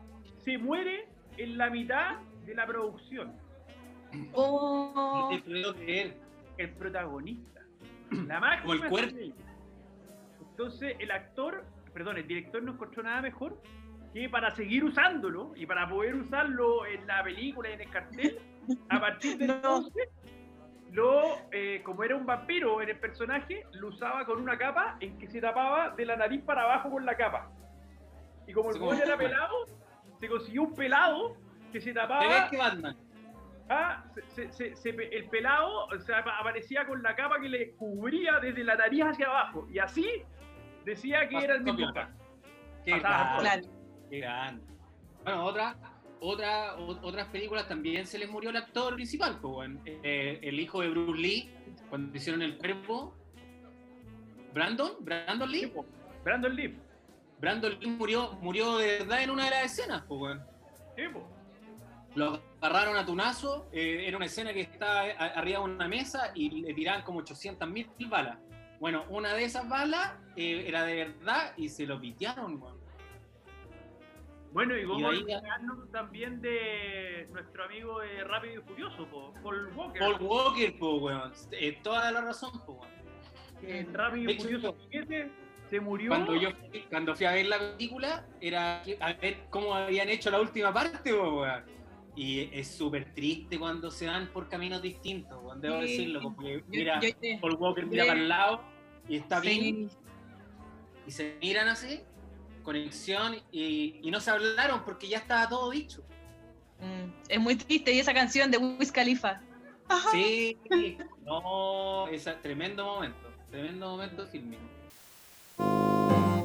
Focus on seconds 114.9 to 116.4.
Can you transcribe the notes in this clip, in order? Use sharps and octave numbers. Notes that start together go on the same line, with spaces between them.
G#1 F4
G2 F3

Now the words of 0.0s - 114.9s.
se muere en la mitad de la producción. Oh, No te puedo creer. El protagonista. La máxima Como el cuerpo. Entonces, el actor, perdón, el director no encontró nada mejor que para seguir usándolo y para poder usarlo en la película y en el cartel, a partir de No. entonces, lo, eh, como era un vampiro en el personaje, lo usaba con una capa en que se tapaba de la nariz para abajo con la capa. Y como el Sí, güey era pelado, se consiguió un pelado que se ¿Te ves tapaba que Batman? Ah, se- se- se- se- el pelado o sea, aparecía con la capa que le cubría desde la nariz hacia abajo. Y así decía que era el mismo. Qué Pasaba grande, claro. qué grande. Bueno, otra, otra, o- otras películas también se les murió el actor principal, pues. Eh, el hijo de Bruce Lee, cuando hicieron el cuerpo. Brandon, Brandon Lee. Brandon Lee. Brandon Lee murió, murió de verdad en una de las escenas, pues, weón. Sí, po. Lo agarraron a tunazo, eh, era una escena que estaba a- arriba de una mesa y le tiraban como 800 mil balas. Bueno, una de esas balas eh, era de verdad y se lo pitearon, weón. Bueno, y Y como ahí- olvidarnos también de nuestro amigo de Rápido y Furioso, po, Paul Walker. Paul Walker, pues, weón. Eh, toda la razón, pues, weón. en Rápido y hecho, Furioso 7 se murió. Cuando yo fui, cuando fui a ver la película, era a ver cómo habían hecho la última parte, weón. Y es súper triste cuando se van por caminos distintos, weón, debo Sí. decirlo, porque Yo- mira, yo- Paul Walker mira para el lado y está bien, sí. y se miran así, conexión, y, y no se hablaron porque ya estaba todo dicho. Mm, Es muy triste y esa canción de Wiz Khalifa. Sí, no, es tremendo momento, tremendo momento fílmico.